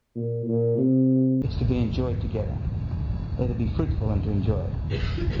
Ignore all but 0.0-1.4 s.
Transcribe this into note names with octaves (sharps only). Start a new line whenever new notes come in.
A#2
A#2
C3